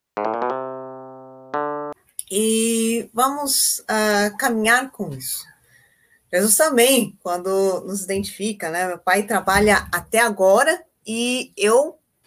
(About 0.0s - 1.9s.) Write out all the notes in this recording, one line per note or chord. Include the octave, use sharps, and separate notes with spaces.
G#2
A2
A#2
B2
C3
D3